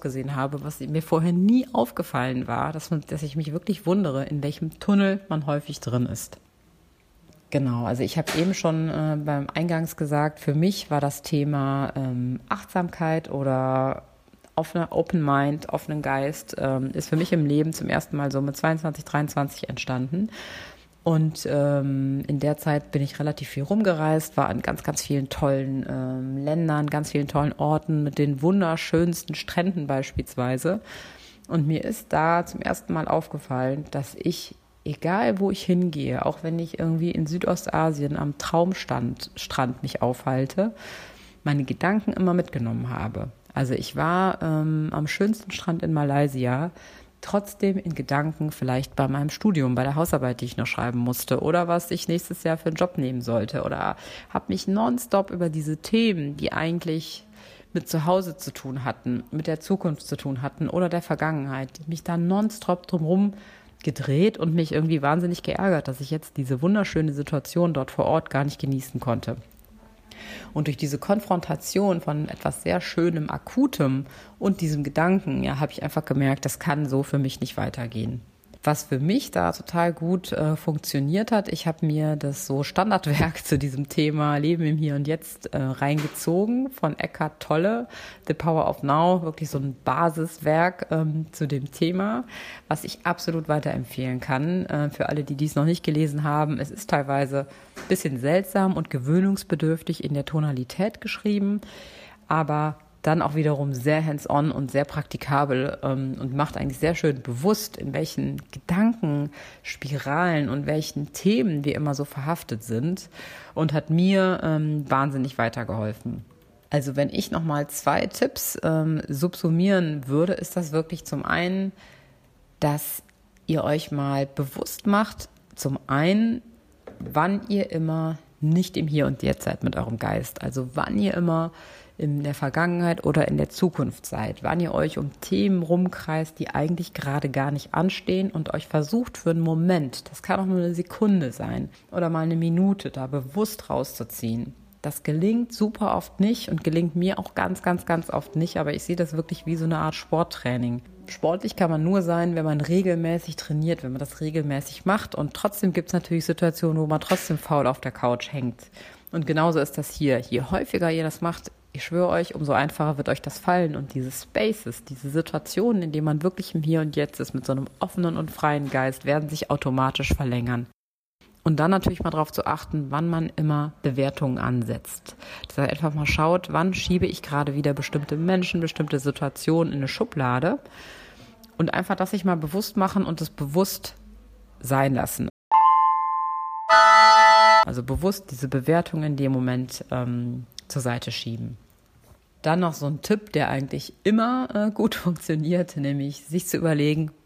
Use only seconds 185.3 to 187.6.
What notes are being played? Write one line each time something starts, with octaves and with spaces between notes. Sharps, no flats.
A5 C6
E5 A5 B5 D#6 F#6